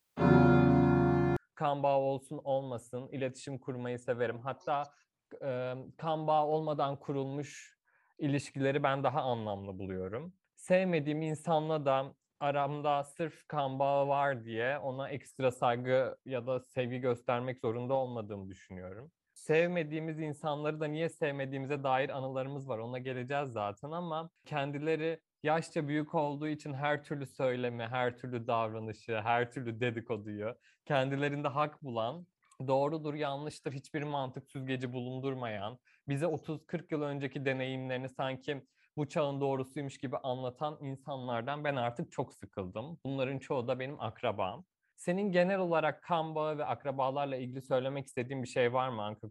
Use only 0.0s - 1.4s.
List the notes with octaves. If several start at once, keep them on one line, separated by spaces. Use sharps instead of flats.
E2 C#3 F#3 F4
F4